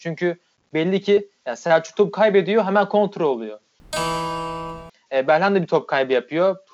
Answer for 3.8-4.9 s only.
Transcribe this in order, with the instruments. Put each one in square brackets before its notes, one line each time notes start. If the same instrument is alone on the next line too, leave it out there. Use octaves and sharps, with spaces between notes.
[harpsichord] E3 D#4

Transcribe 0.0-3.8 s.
Çünkü belli ki yani Selçuk top kaybediyor hemen kontrol oluyor.